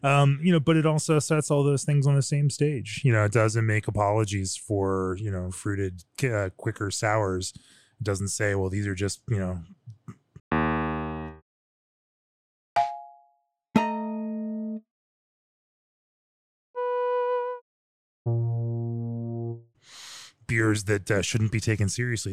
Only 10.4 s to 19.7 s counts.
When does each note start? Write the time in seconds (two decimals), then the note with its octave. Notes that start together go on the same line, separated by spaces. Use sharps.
10.51 D#2
12.76 F5 G#5
13.76 A3 D#5 A5 A#5
16.77 B4
18.26 A#2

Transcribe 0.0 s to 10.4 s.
um, you know, but it also sets all those things on the same stage. You know, it doesn't make apologies for you know fruited uh, quicker sours. It doesn't say, well, these are just you know